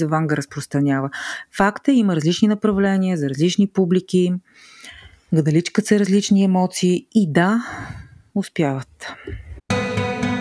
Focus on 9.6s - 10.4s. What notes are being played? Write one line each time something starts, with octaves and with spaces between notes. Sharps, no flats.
B3
B3
B3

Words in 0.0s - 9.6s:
за Ванга разпространява. Факт е, има различни направления за различни публики, гадаличкат се различни емоции и да, успяват.